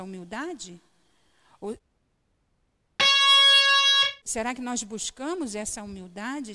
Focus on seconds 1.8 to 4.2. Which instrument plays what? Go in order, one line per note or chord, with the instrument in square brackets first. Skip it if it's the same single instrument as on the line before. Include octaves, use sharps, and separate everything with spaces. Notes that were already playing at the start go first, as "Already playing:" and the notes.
[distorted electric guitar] C#5